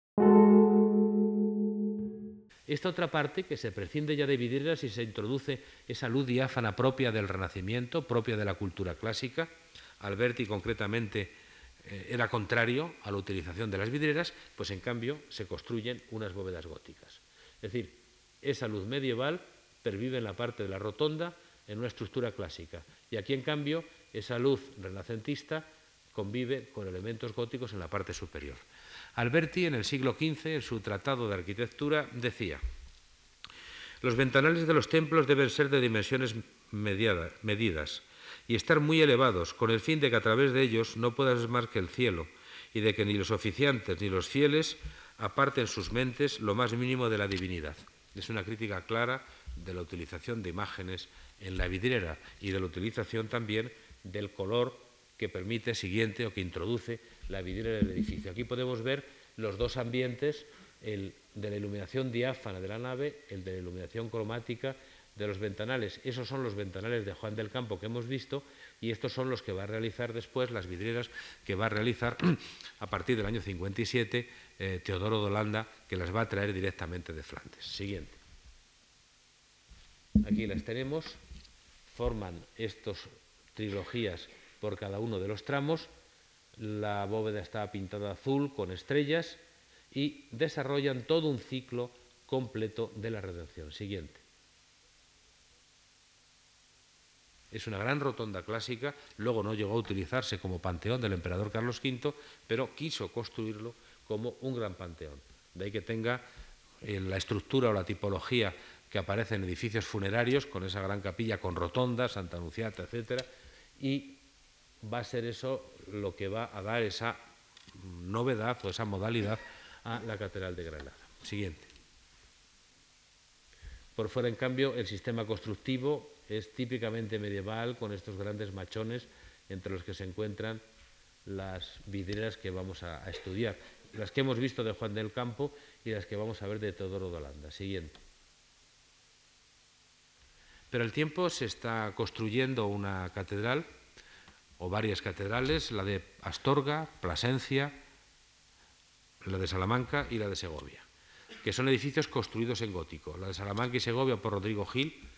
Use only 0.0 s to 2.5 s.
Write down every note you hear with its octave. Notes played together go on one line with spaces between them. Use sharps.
G#3 F#4 A4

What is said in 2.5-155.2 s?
esta otra parte, que se prescinde ya de vidrieras y se introduce esa luz diáfana propia del Renacimiento, propia de la cultura clásica, Alberti concretamente eh, era contrario a la utilización de las vidrieras, pues en cambio se construyen unas bóvedas góticas. Es decir, esa luz medieval pervive en la parte de la rotonda en una estructura clásica. Y aquí, en cambio, esa luz renacentista convive con elementos góticos en la parte superior. Alberti, en el siglo XV, en su Tratado de Arquitectura, decía, los ventanales de los templos deben ser de dimensiones medidas y estar muy elevados, con el fin de que a través de ellos no pueda ser más que el cielo, y de que ni los oficiantes ni los fieles aparten sus mentes lo más mínimo de la divinidad. Es una crítica clara de la utilización de imágenes en la vidriera y de la utilización también del color que permite siguiente o que introduce la vidriera del edificio. Aquí podemos ver los dos ambientes, el de la iluminación diáfana de la nave, el de la iluminación cromática de los ventanales. Esos son los ventanales de Juan del Campo que hemos visto y estos son los que va a realizar después, las vidrieras que va a realizar a partir del año 57 eh, Teodoro de que las va a traer directamente de Flandes. Siguiente. Aquí las tenemos, forman estas trilogías por cada uno de los tramos, la bóveda está pintada azul con estrellas y desarrollan todo un ciclo completo de la redención. Siguiente. Es una gran rotonda clásica, luego no llegó a utilizarse como panteón del emperador Carlos V, pero quiso construirlo como un gran panteón. De ahí que tenga eh, la estructura o la tipología que aparece en edificios funerarios, con esa gran capilla con rotonda, Santa Anunciata, etc. Y va a ser eso lo que va a dar esa novedad o esa modalidad a la Catedral de Granada. Siguiente. Por fuera, en cambio, el sistema constructivo es típicamente medieval, con estos grandes machones entre los que se encuentran las vidrieras que vamos a, estudiar, las que hemos visto de Juan del Campo y las que vamos a ver de Teodoro de Holanda. Siguiente. Pero el tiempo se está construyendo una catedral o varias catedrales, la de Astorga, Plasencia, la de Salamanca y la de Segovia, que son edificios construidos en gótico. La de Salamanca y Segovia por Rodrigo Gil